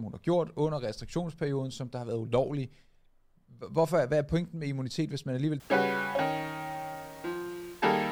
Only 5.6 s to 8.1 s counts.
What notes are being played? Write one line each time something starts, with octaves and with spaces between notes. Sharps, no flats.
C#3 G3 C#4 F#4 B4
D#3 C#4
F3
D#3 G3 A#3 G#4 A4 A5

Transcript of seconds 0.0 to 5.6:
hun har gjort under restriktionsperioden, som der har været ulovlige. Hvorfor, hvad er pointen med immunitet, hvis man alligevel...